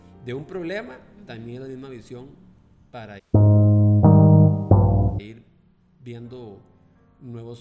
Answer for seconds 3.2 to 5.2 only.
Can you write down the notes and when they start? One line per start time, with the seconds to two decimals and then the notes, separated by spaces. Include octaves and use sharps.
3.34 G#2
4.03 G#2 D#3 G3
4.71 A#1 G2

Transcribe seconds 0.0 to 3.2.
de un problema, también la misma visión para